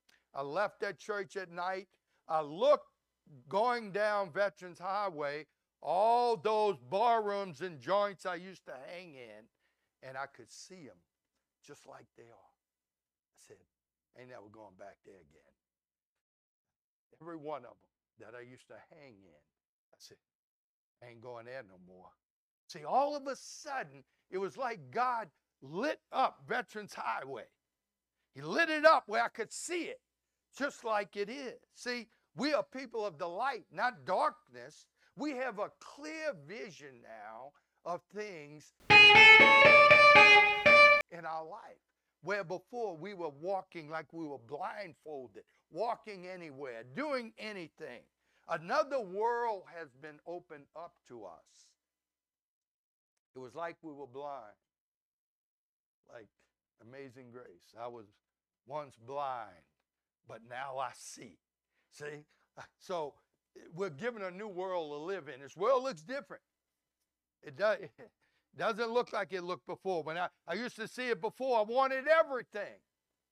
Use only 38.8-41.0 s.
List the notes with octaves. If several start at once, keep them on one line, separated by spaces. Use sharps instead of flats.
G#4
A4
C#5
D5
D5
G#4
D5